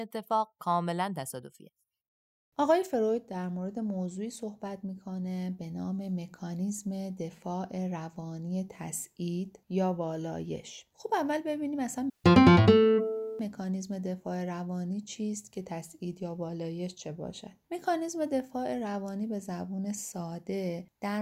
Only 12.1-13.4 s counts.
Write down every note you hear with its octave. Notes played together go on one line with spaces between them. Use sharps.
F3
C4
F3
A2
A3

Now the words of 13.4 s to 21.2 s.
مکانیزم دفاع روانی چیست که تسعید یا والایش چه باشد. مکانیزم دفاع روانی به زبون ساده در